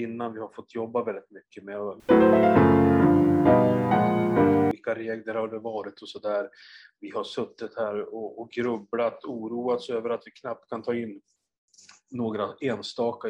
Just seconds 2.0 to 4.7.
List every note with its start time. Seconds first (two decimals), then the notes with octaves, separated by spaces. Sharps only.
2.09 A2 F#3 A3 B4
2.20 C5
2.33 E5
2.43 F5
2.55 F#2 C#3 F3 A3
2.99 G2 D3 F3
3.45 B2 G3 B3 D#4 F5
3.91 A#2 F3 G#3 F#5
4.36 G2 D3 G3 A#3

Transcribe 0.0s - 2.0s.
innan, vi har fått jobba väldigt mycket med och